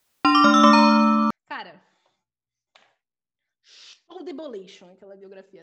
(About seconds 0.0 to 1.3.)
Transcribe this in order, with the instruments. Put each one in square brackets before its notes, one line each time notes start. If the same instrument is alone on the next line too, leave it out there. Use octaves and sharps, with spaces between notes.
[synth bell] D4 C6
D6
A3 F6
E6
A3 D6
A#5